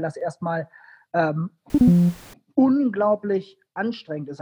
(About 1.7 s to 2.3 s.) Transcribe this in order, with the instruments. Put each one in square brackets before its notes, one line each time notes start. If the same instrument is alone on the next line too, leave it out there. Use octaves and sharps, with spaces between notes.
[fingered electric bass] D4
B3
F3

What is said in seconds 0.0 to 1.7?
das erstmal ähm,